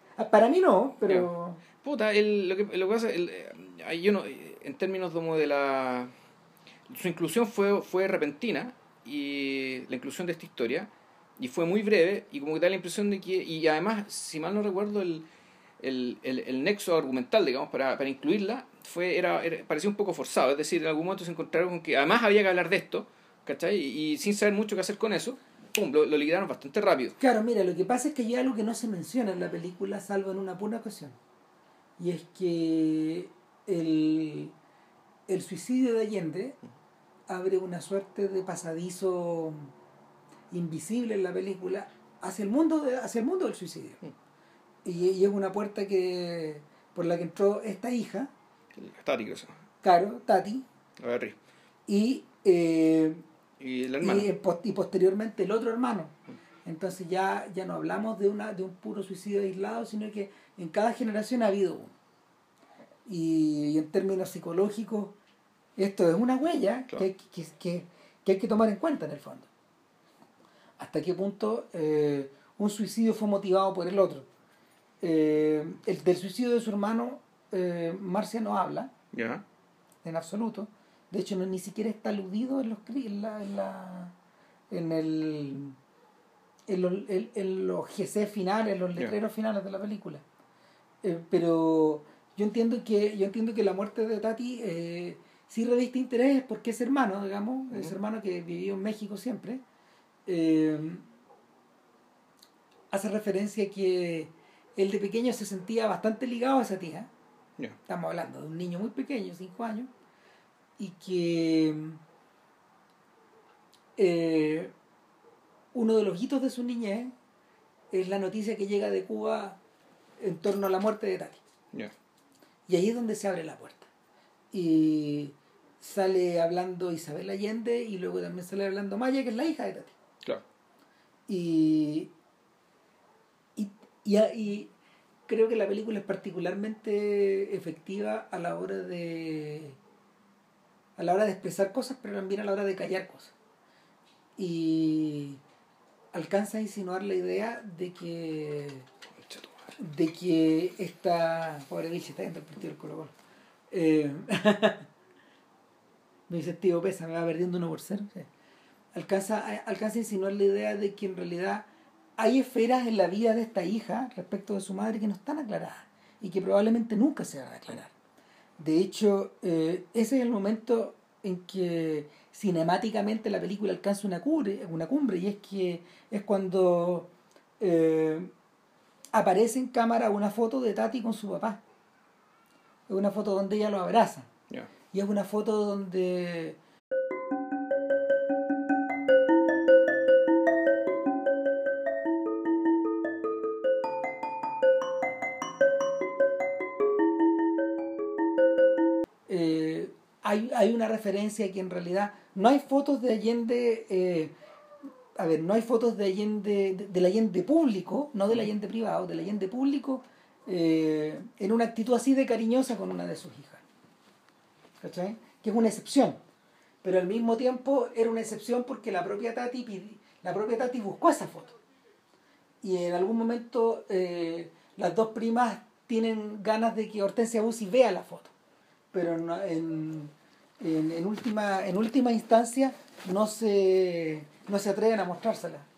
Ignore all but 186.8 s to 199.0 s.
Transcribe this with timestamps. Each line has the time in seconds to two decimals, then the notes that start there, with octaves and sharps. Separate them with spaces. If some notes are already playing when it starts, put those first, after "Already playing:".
186.91 C5
187.11 F#4
187.31 C#4
187.52 C#4
187.71 C#5
187.90 C#5
188.10 C#5
188.29 C#4
188.49 C#4
188.69 C#4
188.90 F#5
189.08 C5
189.29 E4
189.49 D#5
189.68 C5
189.88 D#5
190.08 C5
190.28 E4
190.47 E5
190.67 C#5
190.87 F#4
191.06 C#4
191.26 C#5
191.46 C#5
191.66 C#5
191.86 E5
192.05 E4
192.26 A4
192.45 E4
192.65 E4
192.85 A4
193.05 D#5
193.24 A4
193.43 A4
193.64 C5
193.84 A5
194.04 F#5
194.23 A5
194.43 A5
194.63 C5
194.82 C6
195.03 F#5
195.22 F#5
195.42 C6
195.61 C#5
195.81 C6
196.01 F#4
196.20 C#5
196.40 F#5
196.60 F#4
196.80 G#4
196.99 E4
197.19 E4
197.39 E4
197.58 C#5
197.78 G#5
197.99 G#4
198.18 E4
198.38 C5
198.58 C5
198.78 E4